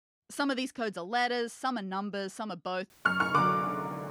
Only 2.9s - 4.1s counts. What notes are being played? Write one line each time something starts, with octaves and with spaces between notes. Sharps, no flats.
F#2 C#6 F6
C#6 F6
D3 F#3 D6 F#6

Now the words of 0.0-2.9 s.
Some of these codes are letters, some are numbers, some are both.